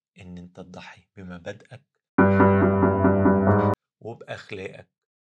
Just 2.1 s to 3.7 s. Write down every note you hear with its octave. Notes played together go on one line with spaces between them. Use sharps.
G2
G2
G2
G2
G2
G2
G#2